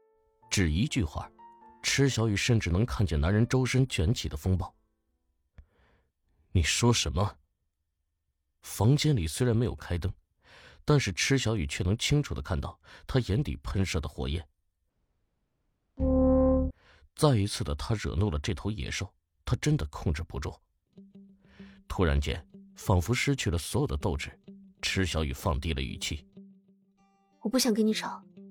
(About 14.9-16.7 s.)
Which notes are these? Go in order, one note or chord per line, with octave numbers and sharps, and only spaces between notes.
D1 C4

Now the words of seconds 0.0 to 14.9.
只一句话，池小雨甚至能看见男人周身卷起的风暴。你说什么？房间里虽然没有开灯，但是池小雨却能清楚的看到他眼底喷射的火焰。